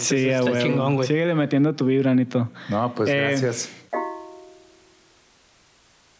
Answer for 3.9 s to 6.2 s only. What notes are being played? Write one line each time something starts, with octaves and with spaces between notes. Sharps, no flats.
E4 F#4 G4 D#5 F5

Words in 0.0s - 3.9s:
Sí, está chingón, güey. Síguele metiendo tu vibra, Nito. No, pues Eh, gracias.